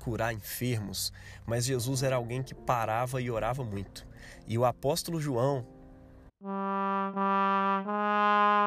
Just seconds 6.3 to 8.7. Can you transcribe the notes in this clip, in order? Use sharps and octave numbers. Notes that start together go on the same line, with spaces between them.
G3
G3
G#3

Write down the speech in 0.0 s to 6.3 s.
curar enfermos, mas Jesus era alguém que parava e orava muito. E o apóstolo João